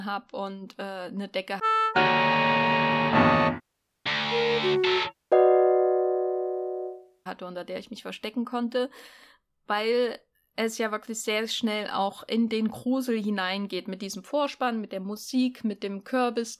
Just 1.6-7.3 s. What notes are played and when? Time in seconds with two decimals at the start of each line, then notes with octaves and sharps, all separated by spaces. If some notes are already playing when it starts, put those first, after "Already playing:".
1.62 A4
1.96 D#2 D3 F#4 C#5 G#5 A#5 F6 F#6
3.13 E2 G2 A#2 C#5 D#5 A5
4.06 D2
4.31 A#4
4.63 F#4
4.85 F#3 A4
5.32 F#4 B4 D5 D#5 F#5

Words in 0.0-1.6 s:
habe und äh, eine Decke